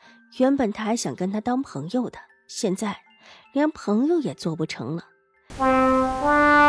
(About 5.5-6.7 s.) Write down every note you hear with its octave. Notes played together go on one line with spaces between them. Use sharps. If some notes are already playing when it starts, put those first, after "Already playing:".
C4
D4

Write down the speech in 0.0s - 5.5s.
原本他还想跟她当朋友的，现在连朋友也做不成了。